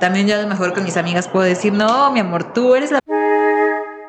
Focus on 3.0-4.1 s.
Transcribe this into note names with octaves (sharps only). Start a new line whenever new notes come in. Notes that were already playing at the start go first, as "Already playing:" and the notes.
D#4 G#4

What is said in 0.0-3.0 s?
también yo a lo mejor con mis amigas puedo decir, no, mi amor, tú eres la